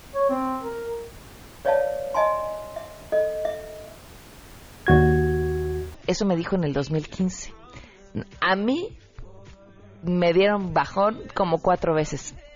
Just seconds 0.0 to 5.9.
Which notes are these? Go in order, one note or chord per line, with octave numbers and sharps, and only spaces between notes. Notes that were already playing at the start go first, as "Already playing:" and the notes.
C#5
C4
A#4
B4 C#5 D5 E5 F5 A5
D#5 E5 G#5 A5 C6
E5
A4 D#5
E5
D#2 F#4 G#6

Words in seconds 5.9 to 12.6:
Eso me dijo en el 2015. A mí me dieron bajón como cuatro veces